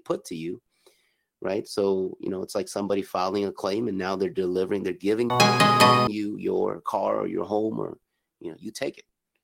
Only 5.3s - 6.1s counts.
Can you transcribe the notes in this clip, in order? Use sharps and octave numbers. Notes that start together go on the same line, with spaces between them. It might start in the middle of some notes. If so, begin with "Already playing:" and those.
Already playing: B2 F#5
G#3 G#5
G#3 D#5
B2 D#5